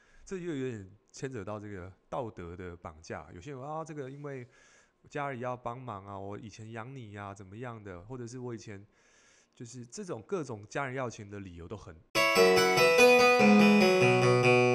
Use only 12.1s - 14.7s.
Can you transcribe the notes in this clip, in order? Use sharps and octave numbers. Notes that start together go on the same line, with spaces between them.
E4 C#5
F#2 E5
E4 F#5
E3 E5
B3 B4
B3
G#2
E3
F#3
B2
B2
B2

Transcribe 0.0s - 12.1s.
这又有点牵扯到这个道德的绑架。有些人啊，这个因为家里要帮忙啊，我以前养你呀，怎么样的，或者是我以前就是这种各种家人要钱的理由都很。